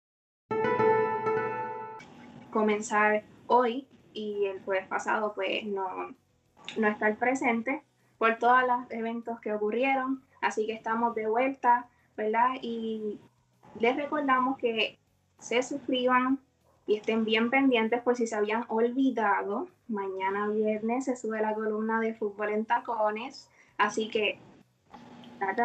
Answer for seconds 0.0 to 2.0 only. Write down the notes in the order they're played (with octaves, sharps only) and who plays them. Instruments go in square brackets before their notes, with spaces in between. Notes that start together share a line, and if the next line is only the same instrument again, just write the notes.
[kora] A4
B4
A4
A4
B4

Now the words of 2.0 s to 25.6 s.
comenzar hoy y el jueves pasado pues no, no estar presente por todos los eventos que ocurrieron, así que estamos de vuelta, ¿verdad? Y les recordamos que se suscriban y estén bien pendientes por si se habían olvidado. Mañana viernes se sube la columna de fútbol en tacones, así que date